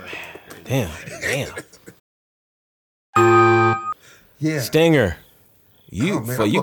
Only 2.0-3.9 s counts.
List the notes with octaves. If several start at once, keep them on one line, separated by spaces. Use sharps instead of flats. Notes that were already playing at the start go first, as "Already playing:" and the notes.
A2 F4 G5 D#6